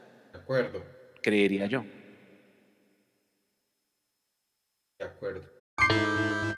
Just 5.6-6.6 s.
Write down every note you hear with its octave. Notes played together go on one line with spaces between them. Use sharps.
C6 D6 G6 C7 C#7
G#2 D#4 E4 A4 E5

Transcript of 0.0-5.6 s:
De acuerdo. Creería yo. De acuerdo.